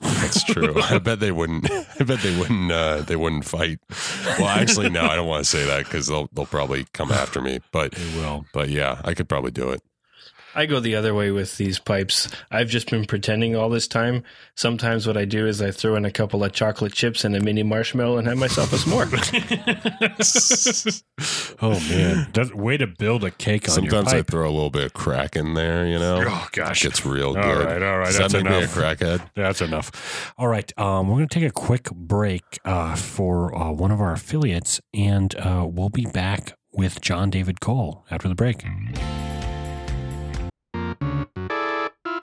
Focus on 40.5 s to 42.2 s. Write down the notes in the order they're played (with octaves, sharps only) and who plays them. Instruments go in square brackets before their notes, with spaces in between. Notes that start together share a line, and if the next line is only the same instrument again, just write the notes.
[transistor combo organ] F2 A#3
D2 C#3
F#2
E4 G#4 A4 D5
E4 F4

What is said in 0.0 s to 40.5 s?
That's true. I bet they wouldn't. I bet they wouldn't. Uh, they wouldn't fight. Well, actually, no. I don't want to say that because they'll they'll probably come after me. But They will. but yeah, I could probably do it. I go the other way with these pipes. I've just been pretending all this time. Sometimes what I do is I throw in a couple of chocolate chips and a mini marshmallow and have myself a s'more. Oh man, That's, way to build a cake on Sometimes I throw a little bit of crack in there. You know, Oh gosh, it's real All good. right, all right, Does that's that make me a enough. crackhead? That's enough. All right, um, we're going to take a quick break uh, for uh, one of our affiliates, and uh, we'll be back with Jon David Cole after the break.